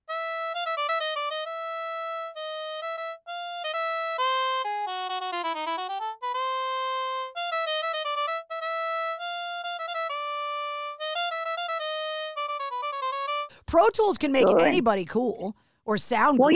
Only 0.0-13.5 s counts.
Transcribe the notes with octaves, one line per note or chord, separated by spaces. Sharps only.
E5
F5
E5
D5
E5
D#5
D5
D#5
E5
D#5
E5
E5
F5
D#5
E5
C5
G#4
F#4
F#4
F#4
F4
E4
D#4
E4
F#4
G4
A4
B4
C5
F5
E5
D#5
E5
D#5
D5
D5
E5
E5
E5
F5
F5
E5
F5
E5
D5
D#5
F5
E5
E5
F5
E5
D#5
D5
D5
C#5
B4
D5
C#5
C5
C#5
D5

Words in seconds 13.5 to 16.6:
Pro Tools can make totally. anybody cool or sound well good.